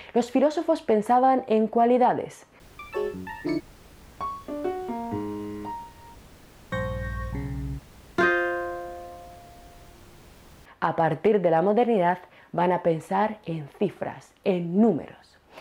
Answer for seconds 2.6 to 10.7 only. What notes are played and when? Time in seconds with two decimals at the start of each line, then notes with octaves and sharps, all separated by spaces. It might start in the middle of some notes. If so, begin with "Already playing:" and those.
2.79 D6
2.93 G#3 F#4 C#5 A5 E6
3.14 F#2
3.27 A5 A#5
3.45 D3 F3 D#4 E4 D5 C#7
4.21 C#6
4.48 D4
4.64 F#4
4.88 A#3
5.11 G#2
5.65 A#5
6.72 A#1 G2 C5 C#6 G6 A#6
7.32 B1 C#3
8.18 F4 C5 D#5